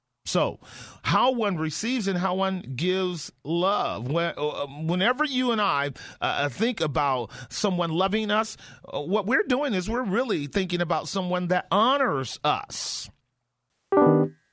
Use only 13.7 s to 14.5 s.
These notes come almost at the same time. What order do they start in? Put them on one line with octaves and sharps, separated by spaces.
G4 D4 B3 D#3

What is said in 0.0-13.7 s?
So, how one receives and how one gives love. Uh, whenever you and I uh, think about someone loving us, uh, what we're doing is we're really thinking about someone that honors us.